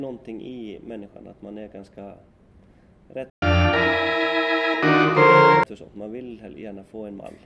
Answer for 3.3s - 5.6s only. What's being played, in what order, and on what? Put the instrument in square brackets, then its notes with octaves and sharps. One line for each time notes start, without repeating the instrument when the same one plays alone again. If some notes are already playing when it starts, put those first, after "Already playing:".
[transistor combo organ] F2 F5 [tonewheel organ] D4 D5 G5
[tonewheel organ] E4 E5 G#5 [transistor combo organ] A#4
[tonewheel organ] D#3 F4 [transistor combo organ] D4 D#4 F#4
[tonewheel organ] D3 F3 C#5 [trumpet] A#4 [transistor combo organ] C5